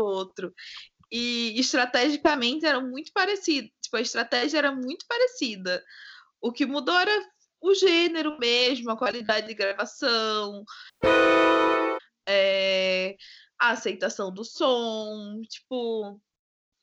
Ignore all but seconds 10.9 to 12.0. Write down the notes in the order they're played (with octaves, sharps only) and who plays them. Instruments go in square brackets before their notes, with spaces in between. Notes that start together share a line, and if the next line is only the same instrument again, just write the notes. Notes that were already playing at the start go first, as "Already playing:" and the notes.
[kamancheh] E4 [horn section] F#4 G4 A4 [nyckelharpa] B4 D#5 [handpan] C5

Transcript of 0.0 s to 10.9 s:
outro. E estrategicamente eram muito parecidos. Tipo, a estratégia era muito parecida. O que mudou era o gênero mesmo, a qualidade de gravação,